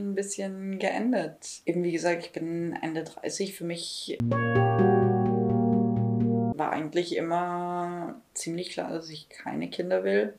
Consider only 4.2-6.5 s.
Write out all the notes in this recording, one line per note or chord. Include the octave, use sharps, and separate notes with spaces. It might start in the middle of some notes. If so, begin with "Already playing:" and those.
Already playing: A#2
A#3 C#5
A#2 G4
G3 F#4
A#2
A#3
A#2
G3
A#2
A#3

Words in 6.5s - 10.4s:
war eigentlich immer ziemlich klar, dass ich keine Kinder will.